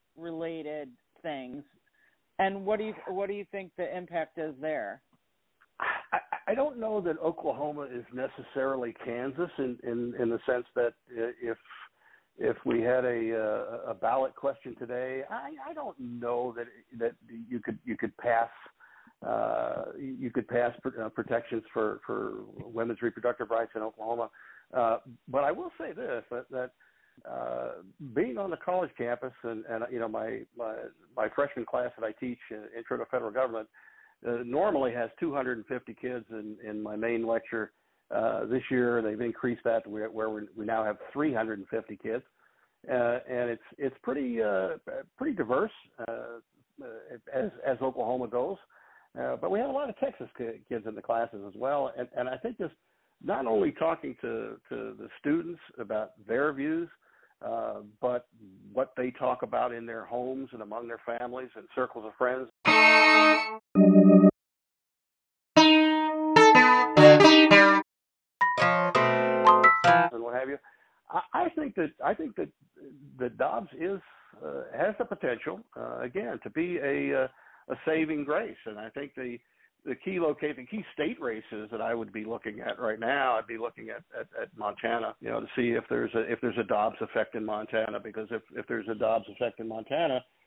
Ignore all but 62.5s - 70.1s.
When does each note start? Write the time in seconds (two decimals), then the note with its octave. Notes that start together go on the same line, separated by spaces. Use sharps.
62.67 A3 D#4 E6 C#7
63.75 F#3 G3 D4 D#5
65.56 D#4
66.36 A4
66.55 B3
66.97 D3 F#4
67.20 D#4 G4
67.51 G3
68.41 B5 A#6
68.58 F3 C#5 D#5
68.95 B2 A3 C4 D#6
69.45 A5 C6 D#6
69.64 E6 B6
69.84 E3 F3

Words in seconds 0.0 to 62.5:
related things and what do you what do you think the impact is there? I, I don't know that Oklahoma is necessarily Kansas in in, in the sense that if if we had a a ballot question today, I, I don't know that that you could you could pass uh, you could pass uh, protections for for women's reproductive rights in Oklahoma. Uh, but I will say this that, that uh, being on the college campus and, and you know my, my my freshman class that I teach uh, intro to federal government uh, normally has 250 kids in in my main lecture. Uh, this year they've increased that to where, where we now have 350 kids, uh, and it's it's pretty uh, pretty diverse uh, as as Oklahoma goes. Uh, but we have a lot of Texas kids in the classes as well, and, and I think just not only talking to to the students about their views, uh, but what they talk about in their homes and among their families and circles of friends